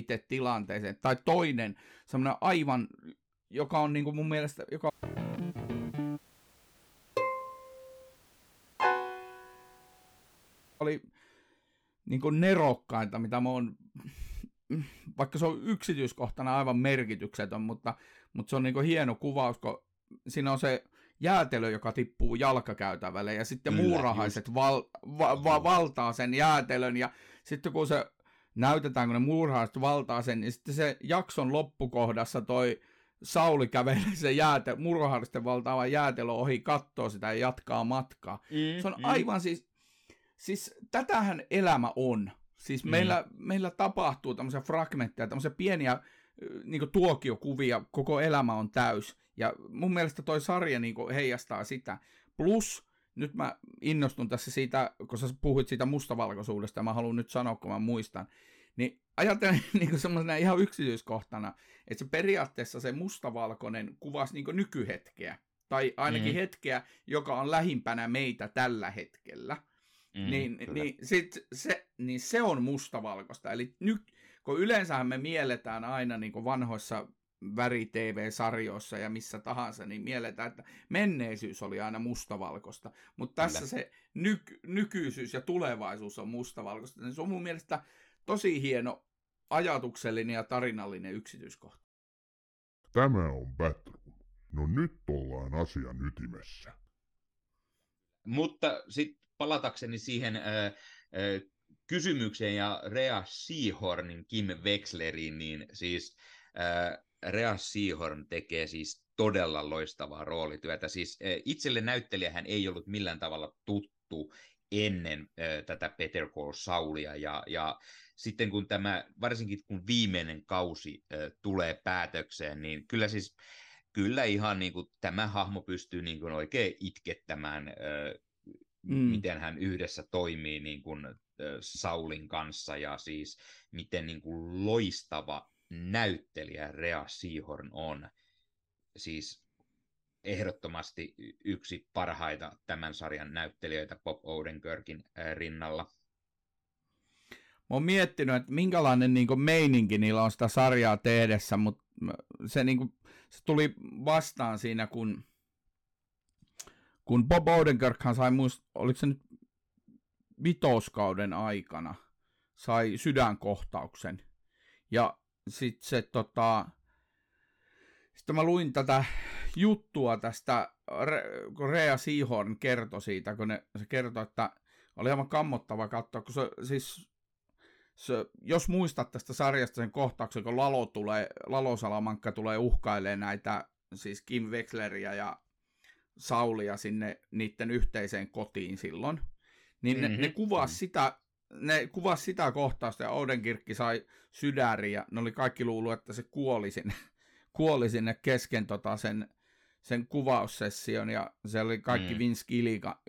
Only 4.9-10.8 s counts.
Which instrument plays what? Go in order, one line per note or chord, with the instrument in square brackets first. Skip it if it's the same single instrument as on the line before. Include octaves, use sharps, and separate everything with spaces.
[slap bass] D#1
A1 B2 E3
D3 F3 A#3
G#1 A#2
D1 G#1 B2 A#3
D3 D4
[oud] C5
[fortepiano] F#4 B4 G#5 A5 C6